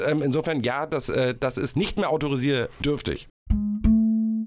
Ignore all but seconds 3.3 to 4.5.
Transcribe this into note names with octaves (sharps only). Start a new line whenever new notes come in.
G#3
A3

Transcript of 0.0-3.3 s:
Ähm, insofern, ja, das, äh, das ist nicht mehr autorisiertdürftig.